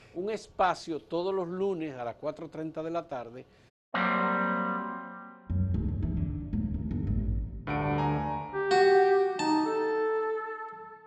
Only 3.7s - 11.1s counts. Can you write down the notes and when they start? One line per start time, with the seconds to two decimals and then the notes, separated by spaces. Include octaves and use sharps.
3.94 F#3 G3 A#3 C4
5.50 F#2
5.74 D1
5.88 G#1
6.03 E3
6.17 D3
6.53 D1
6.74 D#2
6.91 G1
7.07 A1
7.67 D2 G2 F#5 D7
7.98 G#5 A#5
8.54 G4
8.71 F#4
9.39 D#4 A5
9.66 A4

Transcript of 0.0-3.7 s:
un espacio todos los lunes a las 4.30 de la tarde